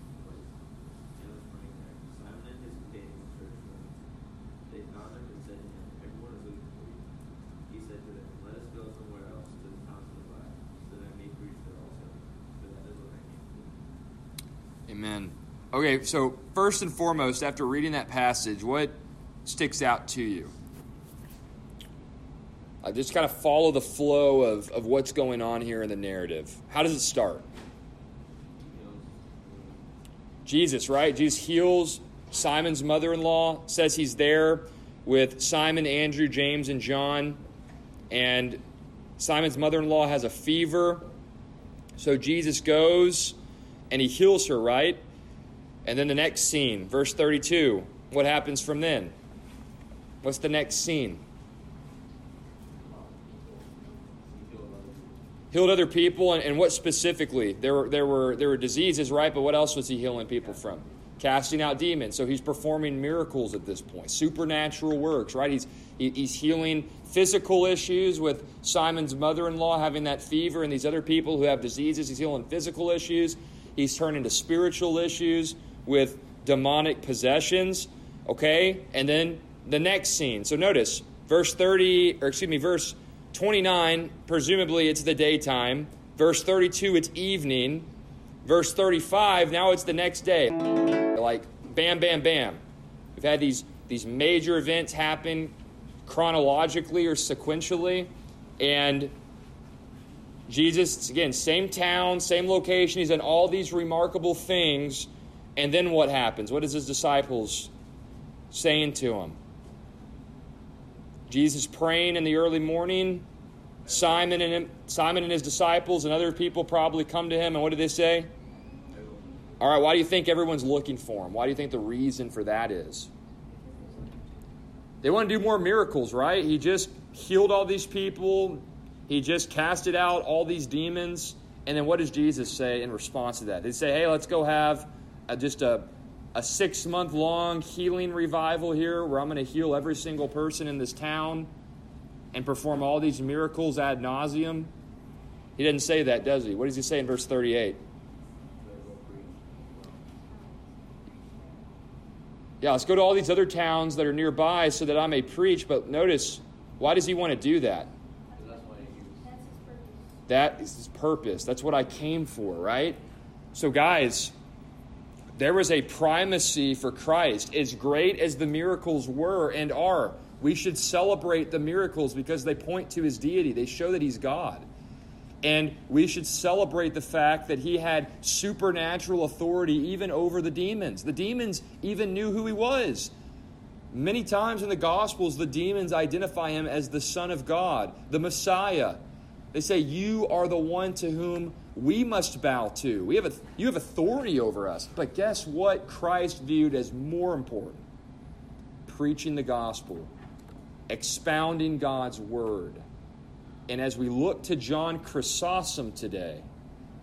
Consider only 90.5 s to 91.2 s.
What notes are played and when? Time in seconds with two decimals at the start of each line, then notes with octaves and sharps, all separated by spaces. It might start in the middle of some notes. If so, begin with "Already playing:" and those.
Already playing: E3
90.60 A3 C4
90.76 C#4
90.87 A3 E4 F#4